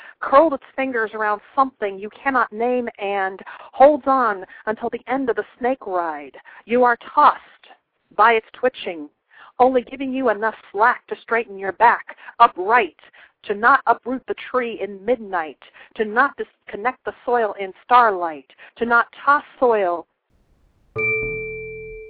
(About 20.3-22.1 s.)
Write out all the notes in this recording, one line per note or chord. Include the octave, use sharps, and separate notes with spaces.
A#2 A4 D7
E1